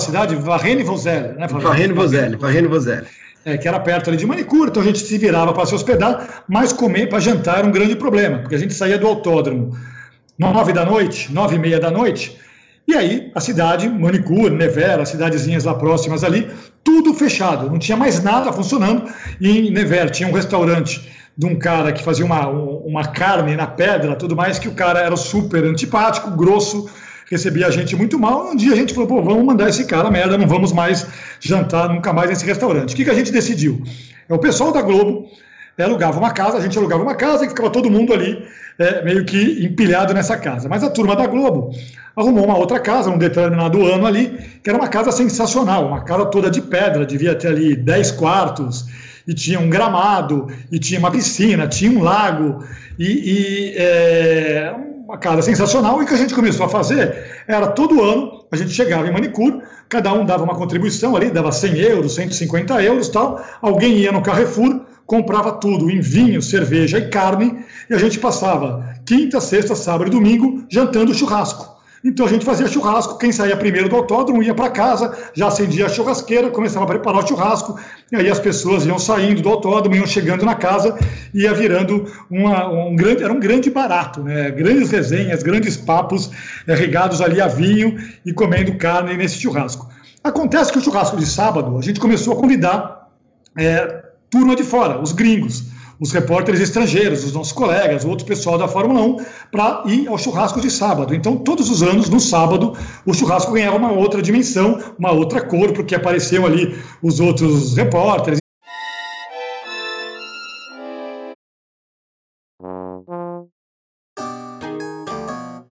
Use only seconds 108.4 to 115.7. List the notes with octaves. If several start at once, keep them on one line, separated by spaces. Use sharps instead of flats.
F5 A5 B5 A#6
B4 E5 G5 A5
A3 F4 B4 E6 A6
E6 F6
C4 E4 G#4 D5
F#2
F3
B2 D4 G4
D#3 D#4 G#4
G#5
D2 F3 G4 D5
B2 C#5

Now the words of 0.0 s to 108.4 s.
cidade? Varenne-Voselle, né? Varenne-Voselle, Varenne-Voselle. É, que era perto ali de Manicure, então a gente se virava para se hospedar, mas comer para jantar era um grande problema, porque a gente saía do autódromo nove da noite, nove e meia da noite, e aí a cidade, Manicure, Nevers, as cidadezinhas lá próximas ali, tudo fechado, não tinha mais nada funcionando, e em Nevers tinha um restaurante de um cara que fazia uma, uma carne na pedra, tudo mais, que o cara era super antipático, grosso, recebia a gente muito mal. Um dia a gente falou, pô, vamos mandar esse cara merda, não vamos mais jantar nunca mais nesse restaurante. O que, que a gente decidiu? É o pessoal da Globo alugava uma casa, a gente alugava uma casa e ficava todo mundo ali é, meio que empilhado nessa casa. Mas a turma da Globo arrumou uma outra casa, um determinado ano ali, que era uma casa sensacional, uma casa toda de pedra, devia ter ali 10 quartos, e tinha um gramado, e tinha uma piscina, tinha um lago, e, e é, uma casa sensacional. E o que a gente começou a fazer era todo ano, a gente chegava em manicure, cada um dava uma contribuição ali, dava 100 euros, 150 euros tal, alguém ia no Carrefour, comprava tudo em vinho, cerveja e carne, e a gente passava quinta, sexta, sábado e domingo jantando churrasco. Então a gente fazia churrasco, quem saía primeiro do autódromo ia para casa, já acendia a churrasqueira, começava a preparar o churrasco, e aí as pessoas iam saindo do autódromo, iam chegando na casa, ia virando uma, um grande, era um grande barato, né? grandes resenhas, grandes papos, é, regados ali a vinho e comendo carne nesse churrasco. Acontece que o churrasco de sábado, a gente começou a convidar é, turma de fora, os gringos os repórteres estrangeiros, os nossos colegas, o outro pessoal da Fórmula 1, para ir ao churrasco de sábado. Então, todos os anos, no sábado, o churrasco ganhava uma outra dimensão, uma outra cor, porque apareciam ali os outros repórteres,